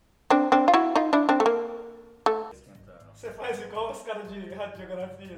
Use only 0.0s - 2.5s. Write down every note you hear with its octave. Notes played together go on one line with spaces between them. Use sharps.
C4 D4
C4 D4
F4
E4 F#4
D#4 F4
D4 E4
C4 D4
A3
A#3
A3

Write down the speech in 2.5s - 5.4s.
esquentando. Você faz igual os caras de radiografia,